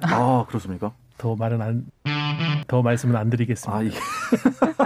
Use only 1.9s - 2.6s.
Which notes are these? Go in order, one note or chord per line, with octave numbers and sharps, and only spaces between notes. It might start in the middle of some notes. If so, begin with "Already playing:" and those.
D3
E3
D3